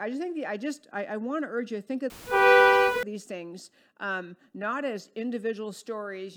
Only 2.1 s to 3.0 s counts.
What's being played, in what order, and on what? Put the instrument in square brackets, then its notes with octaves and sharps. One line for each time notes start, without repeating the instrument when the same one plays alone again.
[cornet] G4 [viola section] B4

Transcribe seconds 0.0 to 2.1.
I just think the, I just I, I want to urge you to think of